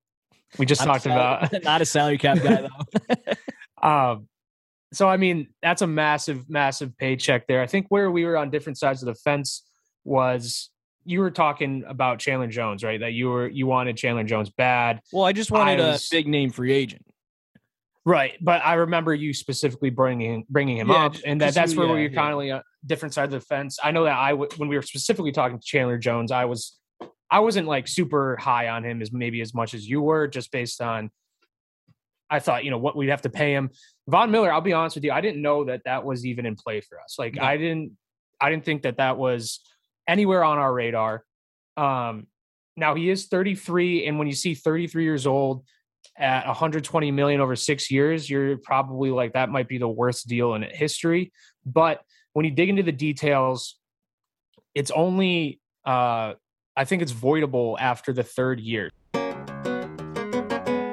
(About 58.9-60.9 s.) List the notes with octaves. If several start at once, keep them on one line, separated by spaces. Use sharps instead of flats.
F#3 A#3 C#4
C#2
C#2
F#3 B3
D#2
D#2
G#3 A#3
F#2 B3
F#2 A#3 C#4
G#3 B3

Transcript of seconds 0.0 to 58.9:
We just Not talked salary- about not a salary cap guy though. Um, so I mean, that's a massive, massive paycheck there. I think where we were on different sides of the fence was you were talking about Chandler Jones, right? That you were you wanted Chandler Jones bad, well, I just wanted I a was- big name free agent. right? But I remember you specifically bringing bringing him Yeah, up, and that that's where yeah, we were yeah. kind of like a different side of the fence. I know that I w- when we were specifically talking to Chandler Jones, I was I wasn't like super high on him as maybe as much as you were, just based on I thought you know what we'd have to pay him. Von Miller, I'll be honest with you, I didn't know that that was even in play for us. Like. I didn't I didn't think that that was anywhere on our radar. Um, now he is 33, and when you see 33 years old at 120 million over six years, you're probably like that might be the worst deal in history. But when you dig into the details, it's only uh, I think it's voidable after the third year.